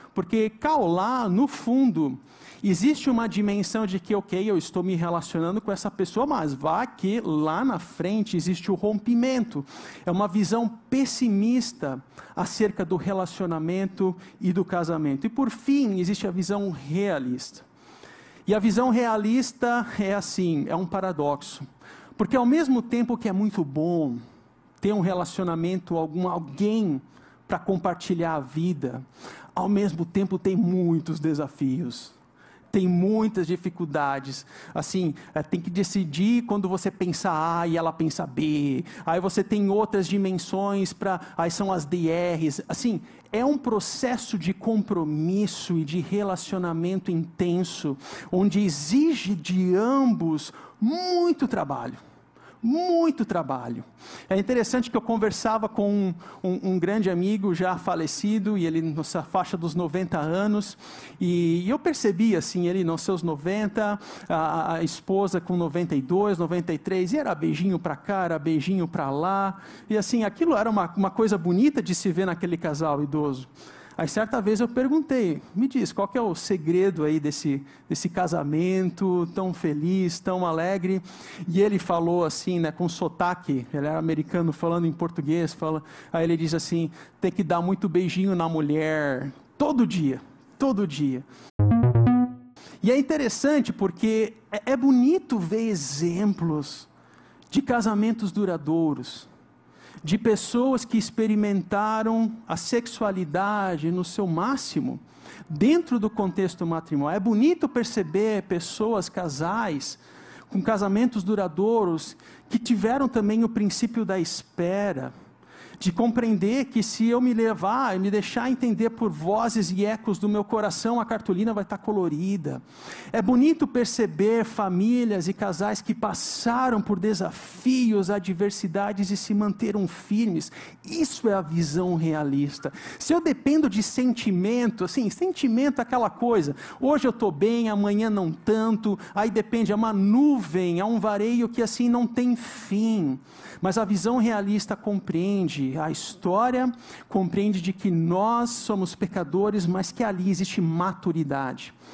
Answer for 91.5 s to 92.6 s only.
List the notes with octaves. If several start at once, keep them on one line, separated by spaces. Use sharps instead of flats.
G#2
A#3
B2
A#2
B3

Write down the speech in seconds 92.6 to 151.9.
E é interessante porque é, é bonito ver exemplos de casamentos duradouros de pessoas que experimentaram a sexualidade no seu máximo, dentro do contexto matrimonial. É bonito perceber pessoas, casais, com casamentos duradouros, que tiveram também o princípio da espera de compreender que se eu me levar e me deixar entender por vozes e ecos do meu coração, a cartolina vai estar colorida. É bonito perceber famílias e casais que passaram por desafios, adversidades e se manteram firmes. Isso é a visão realista. Se eu dependo de sentimento, assim, sentimento é aquela coisa, hoje eu estou bem, amanhã não tanto, aí depende, é uma nuvem, é um vareio que assim não tem fim. Mas a visão realista compreende a história compreende de que nós somos pecadores, mas que ali existe maturidade.